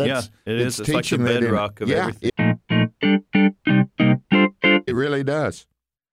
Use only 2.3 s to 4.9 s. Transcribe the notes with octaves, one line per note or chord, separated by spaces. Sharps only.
A#2 F3 A3 D#4
A#2 F3 A3 D#4
G3 D4 A4
G3 D4 A4
C3 G3 A#3 D#4
C3 G3 A#3 D#4
G3 D4 F4 A4 C5
G3 D4 F4 A4 C5